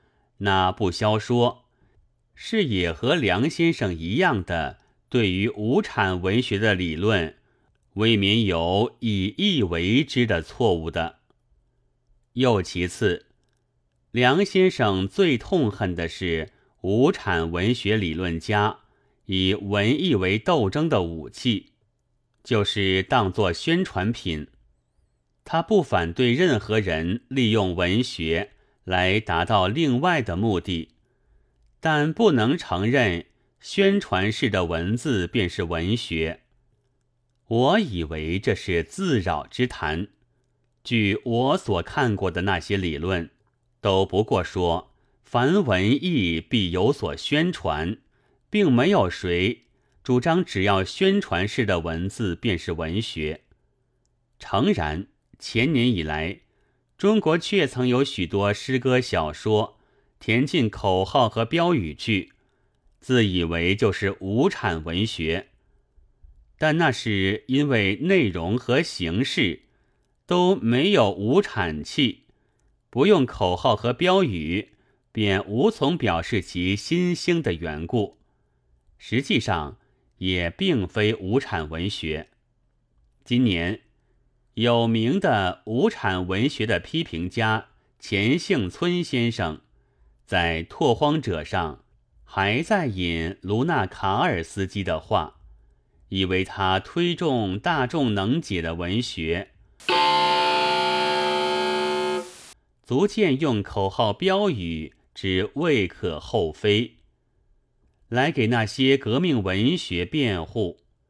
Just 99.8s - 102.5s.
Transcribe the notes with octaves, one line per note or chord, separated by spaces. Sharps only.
F#4 C5 A5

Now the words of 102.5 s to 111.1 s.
足见用口号标语之未可厚非，来给那些革命文学辩护，